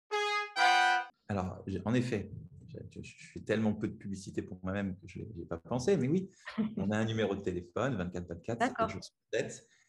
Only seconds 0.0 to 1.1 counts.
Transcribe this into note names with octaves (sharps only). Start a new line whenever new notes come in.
G#4
B3 F4 B4 C5 F#5 G5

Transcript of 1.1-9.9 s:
Alors, en effet, je, fais tellement peu de publicité pour moi-même que je n'ai pas pensé, mais oui, on a un numéro de téléphone, 2424, c'est